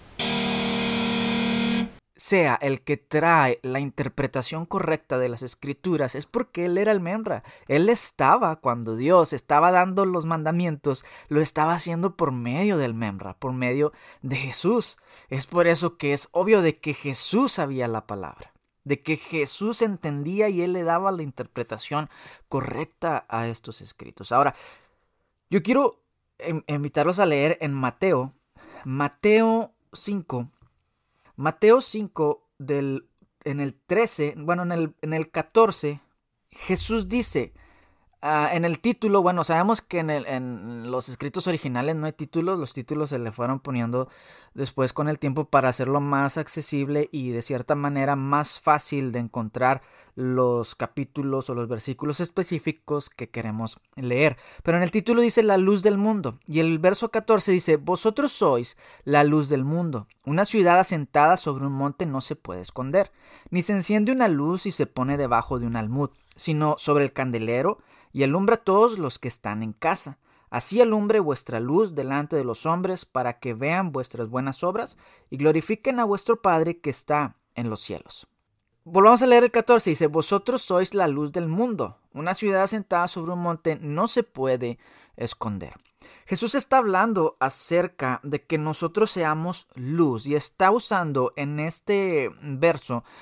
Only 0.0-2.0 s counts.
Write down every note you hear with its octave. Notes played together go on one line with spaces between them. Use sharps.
G3 A#3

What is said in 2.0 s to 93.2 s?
sea el que trae la interpretación correcta de las escrituras es porque Él era el membra. Él estaba cuando Dios estaba dando los mandamientos, lo estaba haciendo por medio del membra, por medio de Jesús. Es por eso que es obvio de que Jesús sabía la palabra, de que Jesús entendía y Él le daba la interpretación correcta a estos escritos. Ahora, yo quiero invitarlos a leer en Mateo, Mateo 5, Mateo 5 del, en el 13, bueno, en el, en el 14, Jesús dice, Ah, en el título, bueno, sabemos que en, el, en, los escritos originales no hay títulos, los títulos se le fueron poniendo después con el tiempo para hacerlo más accesible y de cierta manera más fácil de encontrar los capítulos o los versículos específicos que queremos leer. Pero en el título dice la luz del mundo y el verso 14 dice, vosotros sois la luz del mundo. Una ciudad asentada sobre un monte no se puede esconder, ni se enciende una luz y se pone debajo de un almud, sino sobre el candelero y alumbra a todos los que están en casa. Así alumbre vuestra luz delante de los hombres, para que vean vuestras buenas obras y glorifiquen a vuestro Padre que está en los cielos. Volvamos a leer el 14. Dice, Vosotros sois la luz del mundo. Una ciudad asentada sobre un monte no se puede esconder. Jesús está hablando acerca de que nosotros seamos luz y está usando en este verso